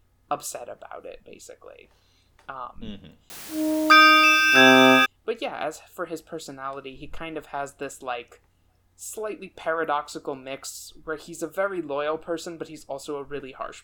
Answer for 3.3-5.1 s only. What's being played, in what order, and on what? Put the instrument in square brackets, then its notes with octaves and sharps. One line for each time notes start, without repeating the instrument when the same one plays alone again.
[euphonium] D#4
[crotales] D#6 G6 D7
E7
[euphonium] C3 [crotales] E6 G6 G#6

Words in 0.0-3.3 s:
upset about it, basically. Um, mm-hmm.